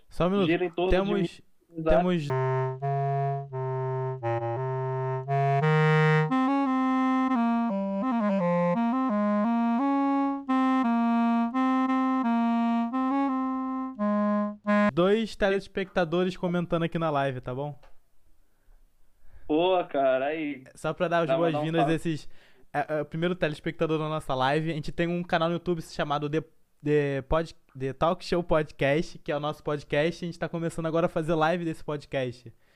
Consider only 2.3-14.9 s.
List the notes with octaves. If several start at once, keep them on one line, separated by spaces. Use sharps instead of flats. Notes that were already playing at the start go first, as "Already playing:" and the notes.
Already playing: C3
C#3
C3
A#2
A#2
C3
C#3
D#3
C4
C#4
C4
C4
A#3
G3
C4
A#3
G#3
G3
F3
A#3
C4
G#3
A#3
C#4
C4
A#3
C4
C4
A#3
C4
C#4
C4
G#3
G#3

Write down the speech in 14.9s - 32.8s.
dois telespectadores comentando aqui na live, tá bom? Pô, cara, aí. Só pra dar as um boas-vindas a esses. É, é, o primeiro telespectador da nossa live. A gente tem um canal no YouTube chamado The, The, Pod, The Talk Show Podcast, que é o nosso podcast. A gente tá começando agora a fazer live desse podcast.